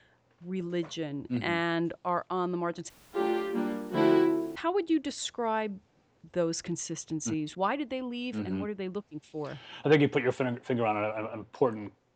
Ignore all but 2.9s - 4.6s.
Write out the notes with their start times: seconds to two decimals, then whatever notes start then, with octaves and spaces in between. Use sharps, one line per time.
3.14 F#3 A3 D4 F4 G4
3.54 G3 A#3 D4
3.93 D3 F3 A3 C4 E4 F#4